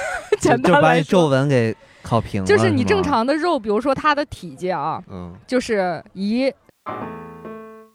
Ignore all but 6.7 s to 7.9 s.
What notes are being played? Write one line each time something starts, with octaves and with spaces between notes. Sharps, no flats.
A#1 G#2 F#4 C6 D6 E6
E2 A3
A3